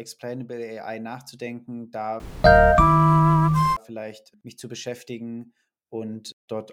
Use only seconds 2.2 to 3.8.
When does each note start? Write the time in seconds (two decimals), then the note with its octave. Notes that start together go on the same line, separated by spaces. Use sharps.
2.44 D1 A#4 D#5 F5 G6
2.78 D#3 E4 D6
3.54 C6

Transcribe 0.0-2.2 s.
Explainable AI nachzudenken, da